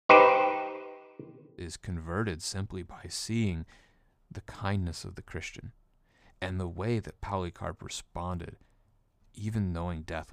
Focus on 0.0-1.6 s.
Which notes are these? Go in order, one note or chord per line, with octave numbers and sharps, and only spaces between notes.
D#4 G4 B4 C5